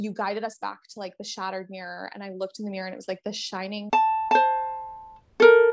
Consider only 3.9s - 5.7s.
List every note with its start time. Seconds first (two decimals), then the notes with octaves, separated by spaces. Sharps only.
3.93 A5
4.31 C5 A5
5.40 A4 A#4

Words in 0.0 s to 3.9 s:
you guided us back to like the shattered mirror and i looked in the mirror and it was like the shining